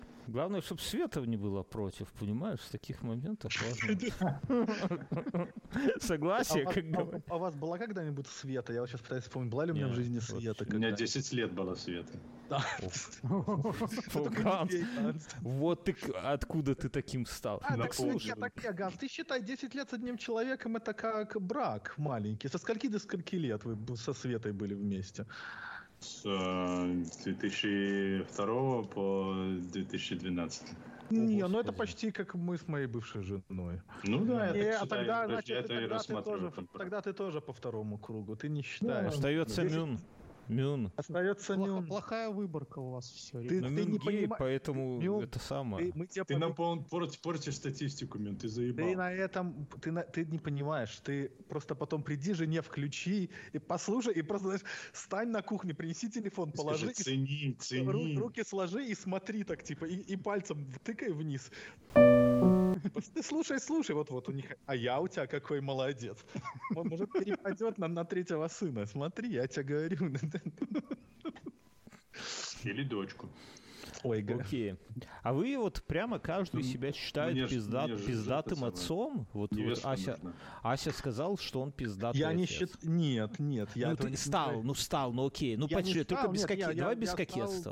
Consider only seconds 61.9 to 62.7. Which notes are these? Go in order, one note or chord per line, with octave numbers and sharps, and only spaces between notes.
B2 D5
F#3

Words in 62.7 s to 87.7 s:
Ты слушай, слушай, вот-вот у них, а я у тебя какой молодец. Он, может, перепадет на, на третьего сына. Смотри, я тебе говорю. Или дочку. Ой, Окей. А вы вот прямо каждый себя считает мне пиздат, мне пиздатым отцом? Вот, вот Ася, Ася сказал, что он пиздатый Я не считаю... Нет, нет. Я ну, ты не стал, не... ну стал, ну окей. Ну почти, только без нет, я, Давай я, без я кокетства.